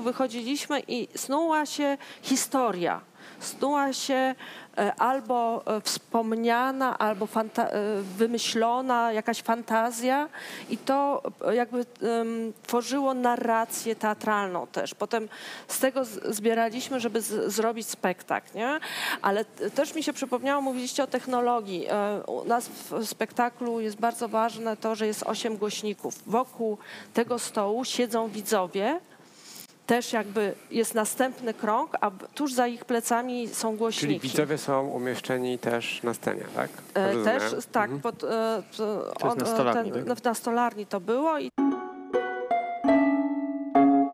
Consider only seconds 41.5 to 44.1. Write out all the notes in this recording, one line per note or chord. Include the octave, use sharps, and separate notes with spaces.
C#4 E4 F#4
F#4
F#4 B4
F5
C#4 D4 E5
C#4 G#4 F5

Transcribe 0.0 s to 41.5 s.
wychodziliśmy i snuła się historia. Snuła się e, albo e, wspomniana, albo e, wymyślona jakaś fantazja i to jakby em, tworzyło narrację teatralną też. Potem z tego zbieraliśmy, żeby zrobić spektakl, nie? Ale też mi się przypomniało, mówiliście o technologii. U nas w spektaklu jest bardzo ważne to, że jest osiem głośników. Wokół tego stołu siedzą widzowie, też jakby jest następny krąg, a tuż za ich plecami są Czyli głośniki. widzowie są umieszczeni też na scenie, tak? E, Też tak, pod, e, to, jest na stolarni, tak? no, na stolarni to było i